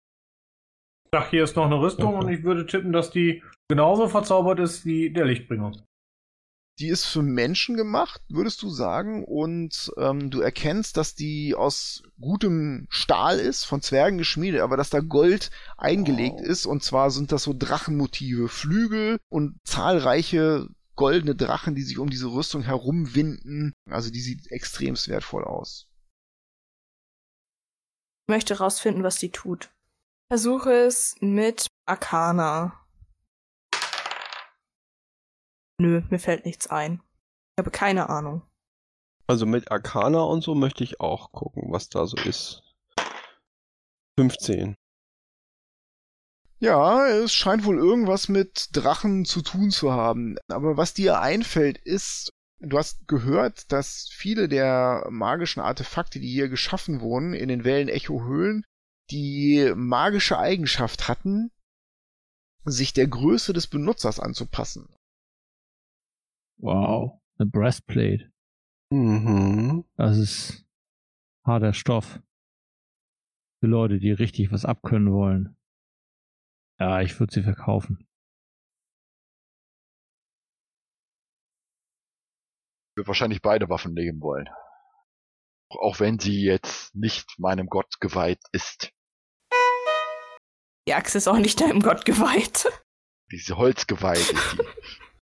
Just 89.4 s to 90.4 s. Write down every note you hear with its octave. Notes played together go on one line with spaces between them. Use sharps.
B4
D#5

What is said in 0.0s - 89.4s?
Ach, hier ist noch eine Rüstung und ich würde tippen, dass die genauso verzaubert ist wie der Lichtbringer. Die ist für Menschen gemacht, würdest du sagen, und ähm, du erkennst, dass die aus gutem Stahl ist, von Zwergen geschmiedet, aber dass da Gold eingelegt Wow. ist, und zwar sind das so Drachenmotive, Flügel und zahlreiche goldene Drachen, die sich um diese Rüstung herumwinden. Also die sieht extremst wertvoll aus. Ich möchte rausfinden, was die tut. Versuche es mit Arcana. Nö, mir fällt nichts ein. Ich habe keine Ahnung. Also mit Arcana und so möchte ich auch gucken, was da so ist. 15. Ja, es scheint wohl irgendwas mit Drachen zu tun zu haben. Aber was dir einfällt, ist, du hast gehört, dass viele der magischen Artefakte, die hier geschaffen wurden, in den Wellen-Echo-Höhlen, die magische Eigenschaft hatten, sich der Größe des Benutzers anzupassen. Wow. Eine Breastplate. Mhm. Das ist harter Stoff. Für Leute, die richtig was abkönnen wollen. Ja, ich würde sie verkaufen. Wir wahrscheinlich beide Waffen nehmen wollen. Auch wenn sie jetzt nicht meinem Gott geweiht ist.